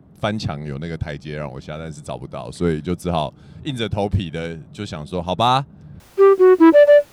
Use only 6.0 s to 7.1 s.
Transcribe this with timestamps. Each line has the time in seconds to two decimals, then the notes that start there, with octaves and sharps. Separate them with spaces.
6.18 G4
6.39 F#4
6.60 E4
6.73 D5
6.87 D5